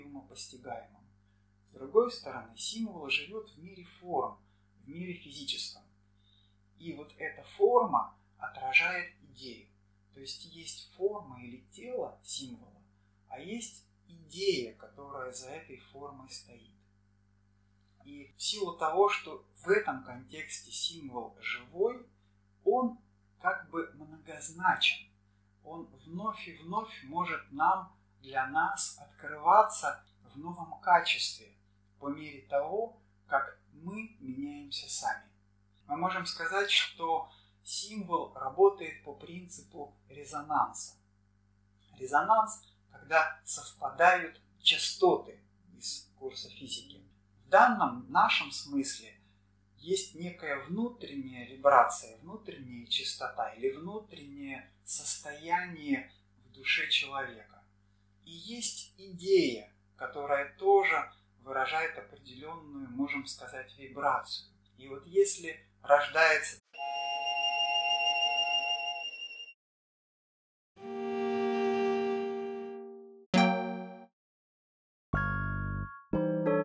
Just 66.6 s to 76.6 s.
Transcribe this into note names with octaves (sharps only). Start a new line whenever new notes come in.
F5 G#5 F7
A#3 G4
F#3 A#3 G5
G1 C#6 F6 G#6
E3 G3 D#4 C5
D4 A4 C#5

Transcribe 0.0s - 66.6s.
умопостигаемом. С другой стороны, символ живет в мире форм, в мире физическом. И вот эта форма отражает идею. То есть есть форма или тело символа, а есть идея, которая за этой формой стоит. И в силу того, что в этом контексте символ живой, он как бы многозначен. Он вновь и вновь может нам, для нас открываться в новом качестве, по мере того, как мы меняемся сами. Мы можем сказать, что символ работает по принципу резонанса. Резонанс, когда совпадают частоты из курса физики. В данном нашем смысле есть некая внутренняя вибрация, внутренняя частота или внутреннее состояние в душе человека. И есть идея, которая тоже выражает определенную, можем сказать, вибрацию. И вот если рождается